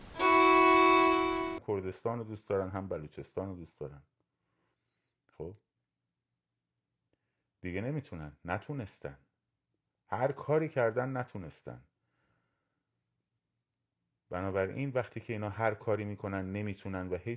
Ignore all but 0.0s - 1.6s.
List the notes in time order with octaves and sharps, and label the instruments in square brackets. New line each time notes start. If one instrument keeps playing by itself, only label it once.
[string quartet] E4 F#4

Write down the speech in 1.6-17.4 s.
کردستان رو دوست دارن هم بلوچستان رو دوست دارن. خب؟ دیگه نمی‌تونن. نتونستن. هر کاری کردن نتونستن. بنابراین وقتی که اینا هر کاری می‌کنن نمی‌تونن و هی